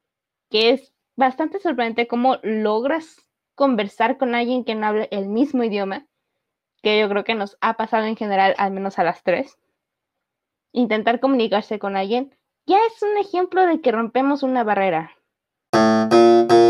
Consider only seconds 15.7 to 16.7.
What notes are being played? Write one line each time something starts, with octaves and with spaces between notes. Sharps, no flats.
A2
A#2
A#2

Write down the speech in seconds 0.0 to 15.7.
que es bastante sorprendente cómo logras conversar con alguien que no hable el mismo idioma, que yo creo que nos ha pasado en general, al menos a las tres intentar comunicarse con alguien, ya es un ejemplo de que rompemos una barrera.